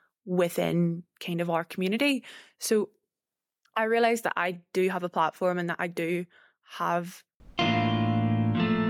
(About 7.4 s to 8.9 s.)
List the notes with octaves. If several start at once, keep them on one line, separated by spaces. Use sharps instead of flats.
A2 E3 A#3 D4 F4
A#2 F3 A3